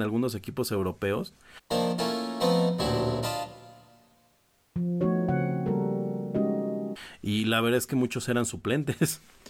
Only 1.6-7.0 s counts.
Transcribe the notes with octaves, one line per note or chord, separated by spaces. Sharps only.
D#3 F3 A#3 D4 C5
A3 A#3 C#4 E4 F4
F3 A3 B3 C4 D#4 B4
A1 D2 A#2 F#3 D4 E4
D4 F4 D#5 F5 A5 B5
F3
F3 A3 B3 D#4 F#4 C#5
C#3 C4 F#5
G3 A#3 F#4 A4 A#4
G#3 C#4 D#4 F#4 G4 D#5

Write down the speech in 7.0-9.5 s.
y la verdad es que muchos eran suplentes.